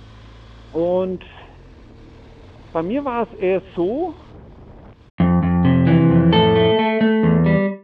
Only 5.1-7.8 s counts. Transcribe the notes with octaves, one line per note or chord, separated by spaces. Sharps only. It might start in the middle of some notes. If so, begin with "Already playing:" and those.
F2
F2
C3
E3
F2
A2 A4
A3
A3
A3
E2
G3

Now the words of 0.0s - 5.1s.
Und bei mir war es eher so,